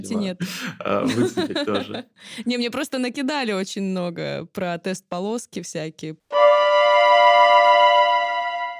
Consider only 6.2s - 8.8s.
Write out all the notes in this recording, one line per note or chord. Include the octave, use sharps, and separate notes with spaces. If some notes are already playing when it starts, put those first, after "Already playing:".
D5 F5 B5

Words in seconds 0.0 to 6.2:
видимо, нет. э, выцепить тоже. Не, мне просто накидали очень много про тест-полоски всякие.